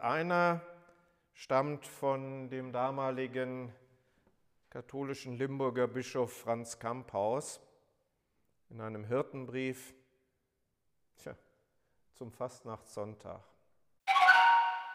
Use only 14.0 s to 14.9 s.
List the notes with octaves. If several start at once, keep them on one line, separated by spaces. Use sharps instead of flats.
G5
C#6
F#5
F#6
A#5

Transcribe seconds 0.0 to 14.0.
Einer stammt von dem damaligen katholischen Limburger Bischof Franz Kamphaus in einem Hirtenbrief. Tja, zum Fastnachtssonntag,